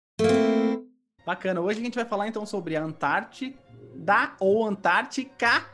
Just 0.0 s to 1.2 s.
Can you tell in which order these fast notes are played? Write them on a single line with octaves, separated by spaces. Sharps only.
A3 A#3 C4 E4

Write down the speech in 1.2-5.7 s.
Bacana. Hoje a gente vai falar então sobre a Antártida ou Antártica.